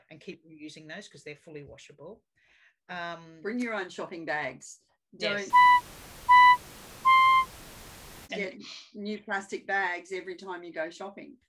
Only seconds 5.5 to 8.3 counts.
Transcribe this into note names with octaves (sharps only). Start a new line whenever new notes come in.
B5
B5
C6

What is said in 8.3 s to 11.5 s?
get new plastic bags every time you go shopping.